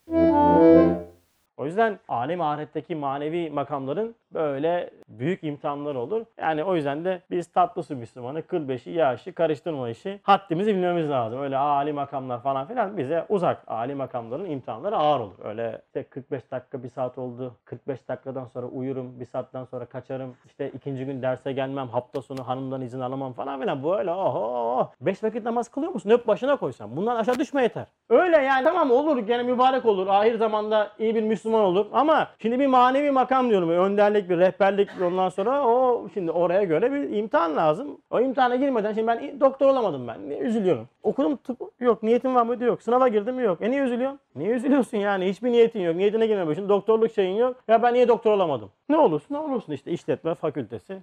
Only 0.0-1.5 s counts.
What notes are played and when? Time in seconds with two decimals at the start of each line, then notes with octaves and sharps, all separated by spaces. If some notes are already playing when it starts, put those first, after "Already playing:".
0.10 F2 E4
0.28 F2 D4
0.47 E3
0.55 E4
0.63 F2
0.74 C5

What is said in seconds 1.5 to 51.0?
O yüzden alem ahiretteki manevi makamların böyle büyük imtihanları olur. Yani o yüzden de biz tatlı su Müslümanı, kıl beşi, yağışı, karıştırma işi haddimizi bilmemiz lazım. Öyle âli makamlar falan filan bize uzak. Âli makamların imtihanları ağır olur. Öyle işte 45 dakika bir saat oldu. 45 dakikadan sonra uyurum. Bir saatten sonra kaçarım. İşte ikinci gün derse gelmem. Hafta sonu hanımdan izin alamam falan filan. Böyle oho. 5 vakit namaz kılıyor musun? Hep başına koysan. Bundan aşağı düşme yeter. Öyle yani tamam olur. Gene mübarek olur. Ahir zamanda iyi bir Müslüman olur. Ama şimdi bir manevi makam diyorum. Önderlik, bir rehberlik ondan sonra o şimdi oraya göre bir imtihan lazım. O imtihana girmeden şimdi ben doktor olamadım ben. Niye üzülüyorum? Okudum tıp yok. Niyetim var mıydı? Yok. Sınava girdim? Yok. E niye üzülüyorsun? Niye üzülüyorsun yani? Hiçbir niyetin yok. Niyetine girmemişsin. Doktorluk şeyin yok. Ya ben niye doktor olamadım? Ne olursun ne olursun işte işletme fakültesi.